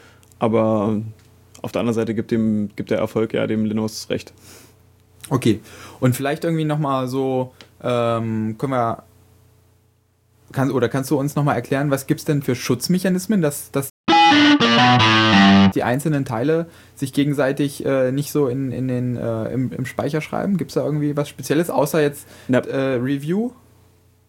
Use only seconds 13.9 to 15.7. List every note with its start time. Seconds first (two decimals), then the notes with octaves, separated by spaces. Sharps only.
14.10 E4 G#5
14.32 D4 D#4
14.62 A#3 D5
14.78 B2
15.00 A2
15.32 G2